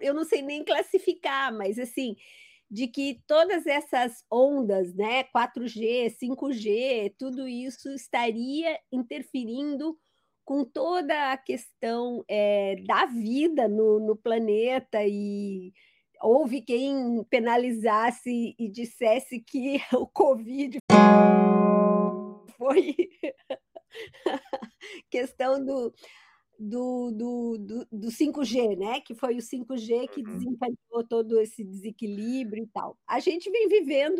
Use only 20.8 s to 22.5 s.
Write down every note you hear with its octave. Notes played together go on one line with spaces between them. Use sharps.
F#3 G#3 D#5